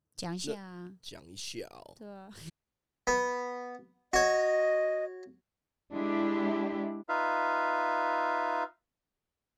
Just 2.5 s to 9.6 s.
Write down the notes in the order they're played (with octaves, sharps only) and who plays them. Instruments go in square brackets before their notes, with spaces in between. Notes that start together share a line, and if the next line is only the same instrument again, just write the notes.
[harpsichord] B3
[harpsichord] F#4 C#5 [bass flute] D#5
[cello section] G#3 D4 E4 G4
[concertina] D#4 F4 B4 E5 F5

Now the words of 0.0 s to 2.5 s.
讲一下啊，讲一下哦。对啊，